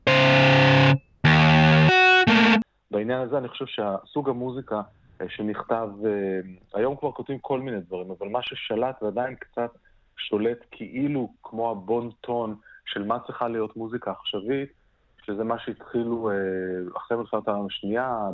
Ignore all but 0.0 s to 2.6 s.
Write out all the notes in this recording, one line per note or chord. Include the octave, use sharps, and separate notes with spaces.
C#3 C5
D#2
F#4
A3 A#3